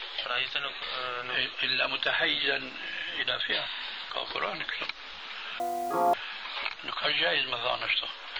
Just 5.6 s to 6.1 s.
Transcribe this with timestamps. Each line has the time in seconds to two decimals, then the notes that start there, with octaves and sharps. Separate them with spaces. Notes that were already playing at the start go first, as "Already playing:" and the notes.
Already playing: B3 F4 B4
5.90 F3 A#3 C#4 G#4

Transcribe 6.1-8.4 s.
نكاش جايز ما ظان شتو